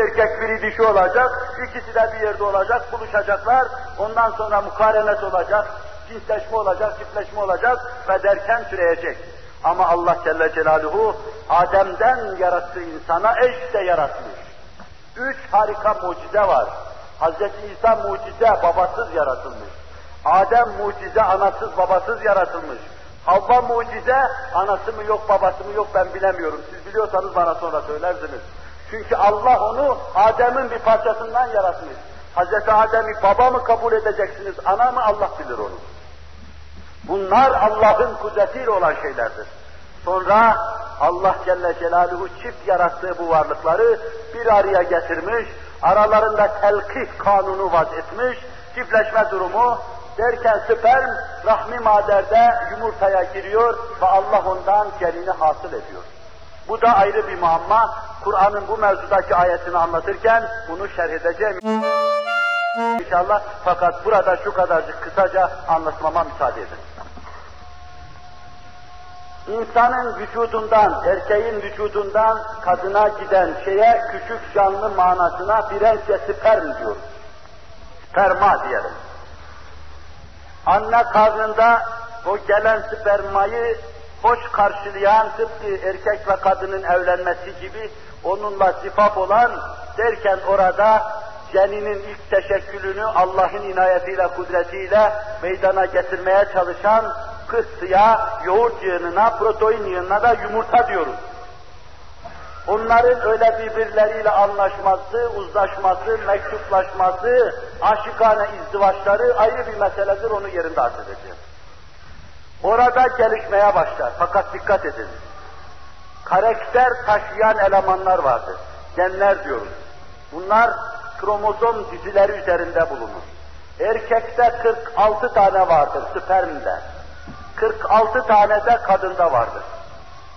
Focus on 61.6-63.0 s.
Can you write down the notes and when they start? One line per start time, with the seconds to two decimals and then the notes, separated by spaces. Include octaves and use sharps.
61.64 A3
61.82 D5
62.26 F5
62.77 A#3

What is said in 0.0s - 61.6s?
erkek, biri dişi olacak, ikisi de bir yerde olacak, buluşacaklar, ondan sonra mukarenet olacak, cinsleşme olacak, çiftleşme olacak ve derken süreyecek. Ama Allah Celle Celaluhu Adem'den yarattığı insana eş de yaratmış. Üç harika mucize var. Hz. İsa mucize babasız yaratılmış. Adem mucize anasız babasız yaratılmış. Havva mucize anası mı yok babası mı yok ben bilemiyorum. Siz biliyorsanız bana sonra söylersiniz. Çünkü Allah onu Adem'in bir parçasından yaratmış. Hz. Adem'i baba mı kabul edeceksiniz, ana mı Allah bilir onu. Bunlar Allah'ın kudretiyle olan şeylerdir. Sonra Allah Celle Celaluhu çift yarattığı bu varlıkları bir araya getirmiş, aralarında telkih kanunu vaz etmiş, çiftleşme durumu derken sperm rahmi maderde yumurtaya giriyor ve Allah ondan genini hasıl ediyor. Bu da ayrı bir muamma. Kur'an'ın bu mevzudaki ayetini anlatırken bunu şerh edeceğim